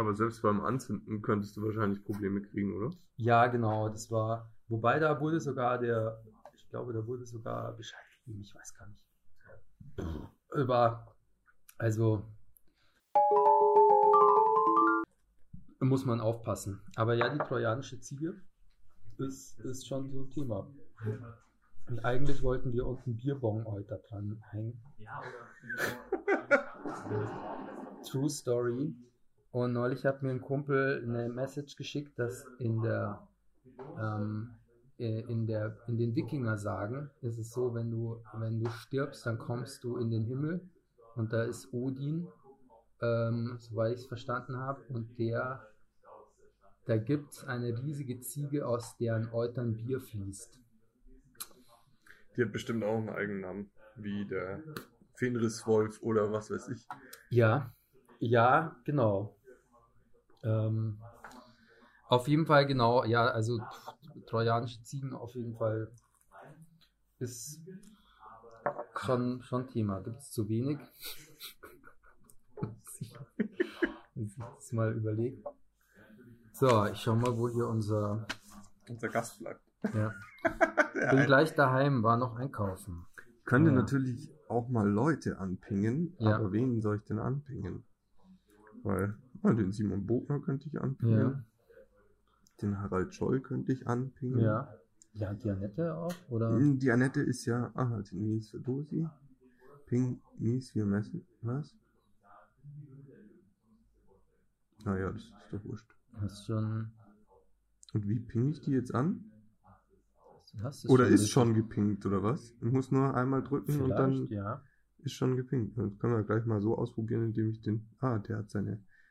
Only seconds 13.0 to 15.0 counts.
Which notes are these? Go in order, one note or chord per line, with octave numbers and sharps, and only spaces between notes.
D5 G#5
G#4
B5
D5 A5
G#4
G#4 A5
C5 G#5
G#4 A5
D6
G#4 C6
B5
A4 A5
B5
A4 C6
E4 C6
D6
E4
F6